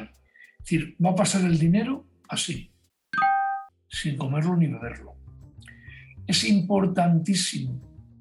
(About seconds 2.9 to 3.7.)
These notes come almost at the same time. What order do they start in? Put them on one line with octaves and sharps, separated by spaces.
G6 D#6 G5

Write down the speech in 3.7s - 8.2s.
sin comerlo ni beberlo. Es importantísimo